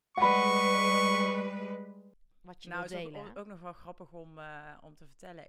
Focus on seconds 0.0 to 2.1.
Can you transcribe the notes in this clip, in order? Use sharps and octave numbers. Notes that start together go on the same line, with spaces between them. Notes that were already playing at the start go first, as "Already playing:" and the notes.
G3 G#3 B4 F#5 B5 C#6